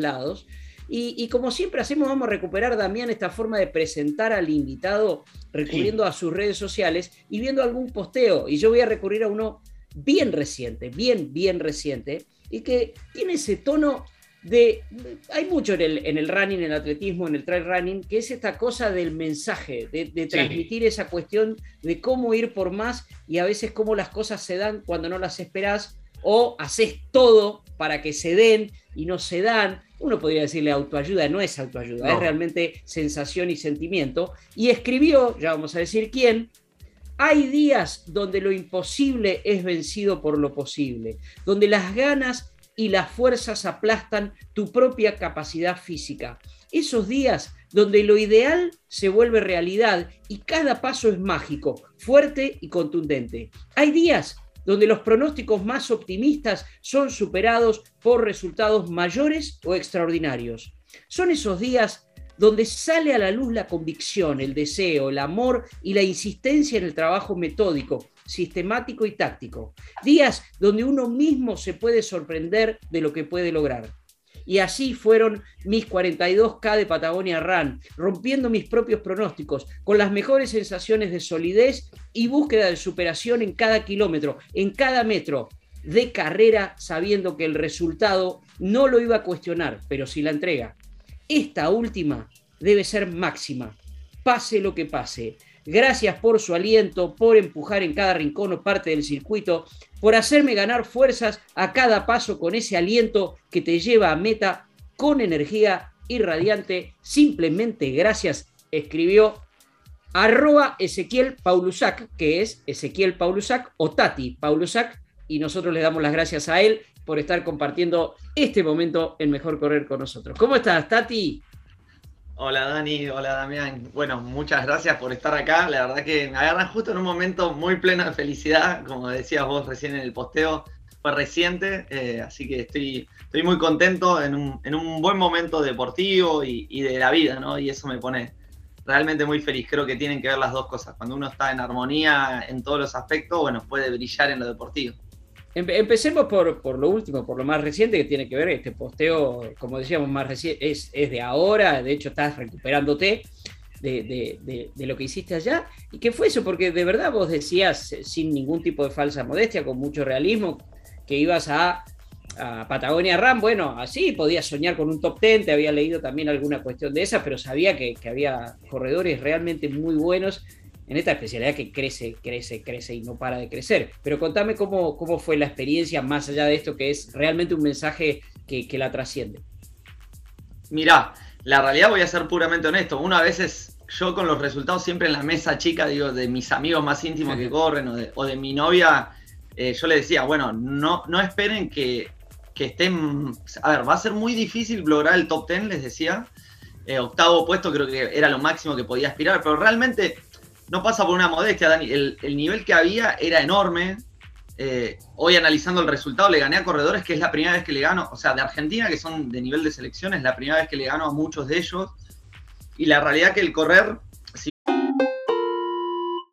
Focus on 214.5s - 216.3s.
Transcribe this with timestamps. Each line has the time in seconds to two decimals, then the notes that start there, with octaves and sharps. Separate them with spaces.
214.68 C4 C#4 D#4 F4 F#4
215.00 C5
215.28 F4 A4 A#4 B5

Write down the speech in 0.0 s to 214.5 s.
lados. Y, y, como siempre hacemos, vamos a recuperar, Damián, esta forma de presentar al invitado recurriendo sí. a sus redes sociales y viendo algún posteo. Y yo voy a recurrir a uno bien reciente, bien, bien reciente, y que tiene ese tono de, hay mucho en el, en el running, en el atletismo, en el trail running, que es esta cosa del mensaje, de, de transmitir sí. esa cuestión de cómo ir por más y a veces cómo las cosas se dan cuando no las esperás o haces todo para que se den y no se dan. Uno podría decirle autoayuda, no es autoayuda, no. es realmente sensación y sentimiento. Y escribió, ya vamos a decir quién, hay días donde lo imposible es vencido por lo posible, donde las ganas y las fuerzas aplastan tu propia capacidad física. Esos días donde lo ideal se vuelve realidad y cada paso es mágico, fuerte y contundente. Hay días donde los pronósticos más optimistas son superados por resultados mayores o extraordinarios. Son esos días donde sale a la luz la convicción, el deseo, el amor y la insistencia en el trabajo metódico, sistemático y táctico. Días donde uno mismo se puede sorprender de lo que puede lograr. Y así fueron mis 42K de Patagonia Run, rompiendo mis propios pronósticos, con las mejores sensaciones de solidez y búsqueda de superación en cada kilómetro, en cada metro de carrera, sabiendo que el resultado no lo iba a cuestionar, pero sí la entrega. Esta última debe ser máxima, pase lo que pase. Gracias por su aliento, por empujar en cada rincón o parte del circuito, por hacerme ganar fuerzas a cada paso con ese aliento que te lleva a meta con energía irradiante. Simplemente gracias, escribió arroba Ezequiel Paulusac, que es Ezequiel Paulusac o Tati Paulusac, y nosotros le damos las gracias a él por estar compartiendo este momento en Mejor Correr con nosotros. ¿Cómo estás, Tati? Hola Dani, hola Damián. Bueno, muchas gracias por estar acá. La verdad que me agarran justo en un momento muy pleno de felicidad, como decías vos recién en el posteo, fue reciente, eh, así que estoy, estoy muy contento en un, en un buen momento deportivo y, y, de la vida, ¿no? Y eso me pone realmente muy feliz. Creo que tienen que ver las dos cosas. Cuando uno está en armonía en todos los aspectos, bueno, puede brillar en lo deportivo. Empecemos por, por, lo último, por lo más reciente que tiene que ver este posteo, como decíamos, más reciente, es, es de ahora, de hecho estás recuperándote de, de, lo que hiciste allá. ¿Y qué fue eso? Porque de verdad vos decías, sin ningún tipo de falsa modestia, con mucho realismo, que ibas a, a Patagonia Ram. Bueno, así podías soñar con un top 10, te había leído también alguna cuestión de esa, pero sabía que, que había corredores realmente muy buenos en esta especialidad que crece, crece, crece y no para de crecer. Pero contame cómo, cómo fue la experiencia más allá de esto, que es realmente un mensaje que, que la trasciende. Mirá, la realidad voy a ser puramente honesto. Una a veces yo con los resultados siempre en la mesa chica, digo, de mis amigos más íntimos que corren o de, o de mi novia, eh, yo le decía, bueno, no, no esperen que, que estén... A ver, va a ser muy difícil lograr el top 10, les decía. Eh, octavo puesto creo que era lo máximo que podía aspirar, pero realmente no pasa por una modestia, Dani. El, nivel que había era enorme. Eh, hoy analizando el resultado, le gané a corredores que es la primera vez que le gano, o sea, de Argentina, que son de nivel de selección, es la primera vez que le gano a muchos de ellos. Y la realidad que el correr, si